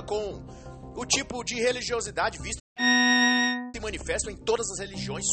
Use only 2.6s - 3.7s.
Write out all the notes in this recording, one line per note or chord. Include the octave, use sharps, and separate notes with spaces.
B3 A#6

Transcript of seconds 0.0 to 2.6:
com o tipo de religiosidade visto